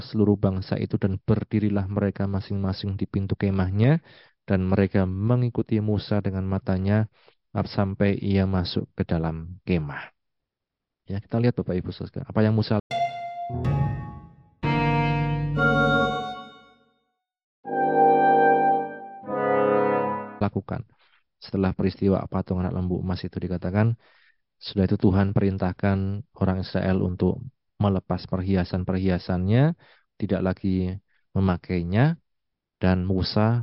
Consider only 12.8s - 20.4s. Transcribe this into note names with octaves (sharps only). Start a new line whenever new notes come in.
F5
E2 B2
A1 D2 G#2 C#3
G#1 D3 E3 A#3
A3 A#3 C#4 F#5 C#6 F6
G#1 B3 D4 A#4 G5
G#2 C#3 B3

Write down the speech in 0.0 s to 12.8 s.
seluruh bangsa itu dan berdirilah mereka masing-masing di pintu kemahnya dan mereka mengikuti Musa dengan matanya sampai ia masuk ke dalam kemah. Ya, kita lihat Bapak Ibu Saudara, apa yang Musa